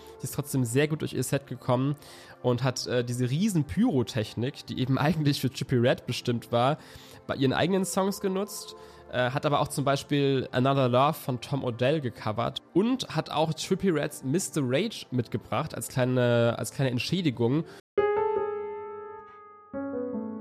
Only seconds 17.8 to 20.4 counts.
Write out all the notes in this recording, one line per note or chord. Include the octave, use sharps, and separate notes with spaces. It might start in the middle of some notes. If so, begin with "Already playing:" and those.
G#4
A4
G#4
C#4
B3
A3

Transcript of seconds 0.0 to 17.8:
Sie ist trotzdem sehr gut durch ihr Set gekommen und hat äh, diese riesen Pyrotechnik, die eben eigentlich für Chippy Red bestimmt war, bei ihren eigenen Songs genutzt äh, hat aber auch zum Beispiel Another Love von Tom Odell gecovert und hat auch Trippy Reds Mr. Rage mitgebracht als kleine, als kleine Entschädigung